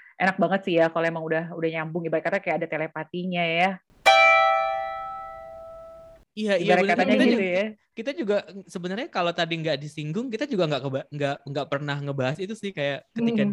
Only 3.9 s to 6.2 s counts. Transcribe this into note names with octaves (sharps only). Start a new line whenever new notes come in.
D5 E5 G5